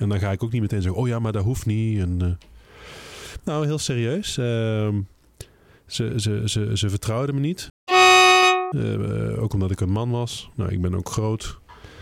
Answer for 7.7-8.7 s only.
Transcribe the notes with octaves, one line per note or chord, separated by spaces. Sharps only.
F#4 D#6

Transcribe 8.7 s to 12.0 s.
eh, ook omdat ik een man was. Nou, ik ben ook groot.